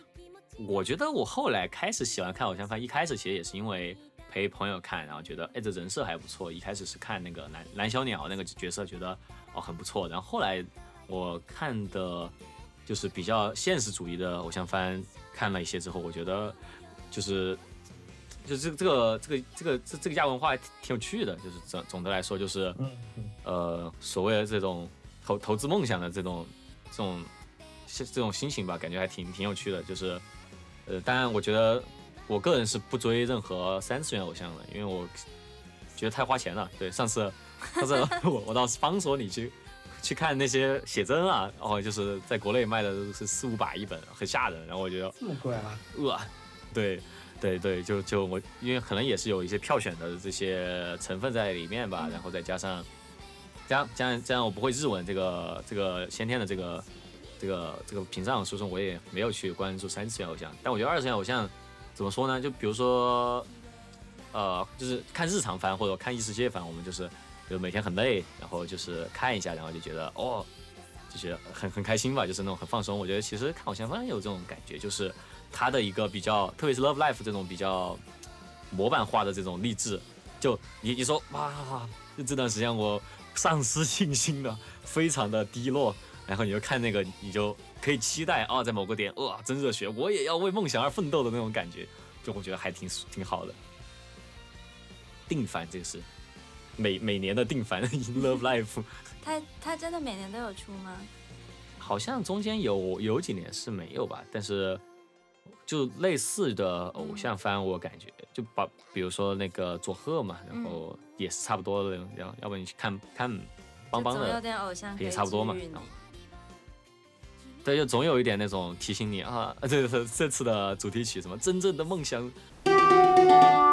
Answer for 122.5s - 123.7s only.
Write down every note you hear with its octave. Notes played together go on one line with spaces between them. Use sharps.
G4
G4
F#4
F#4
F#4
D4
D4